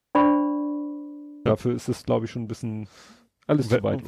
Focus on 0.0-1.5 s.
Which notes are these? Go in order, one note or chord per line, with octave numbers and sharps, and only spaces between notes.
D4 C5 D5 B5 C#6